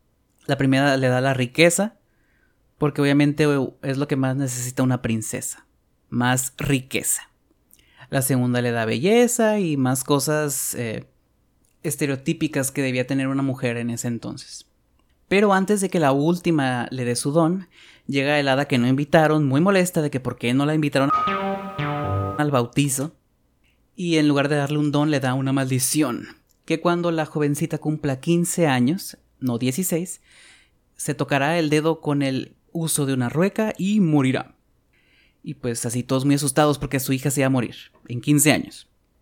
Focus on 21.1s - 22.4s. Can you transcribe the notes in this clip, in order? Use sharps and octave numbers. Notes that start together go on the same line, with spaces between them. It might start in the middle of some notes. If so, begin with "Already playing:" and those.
Already playing: D#6
G3
D3
G2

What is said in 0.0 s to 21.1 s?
La primera le da la riqueza, porque obviamente es lo que más necesita una princesa, más riqueza. La segunda le da belleza y más cosas eh, estereotípicas que debía tener una mujer en ese entonces. Pero antes de que la última le dé su don, llega el hada que no invitaron, muy molesta de que por qué no la invitaron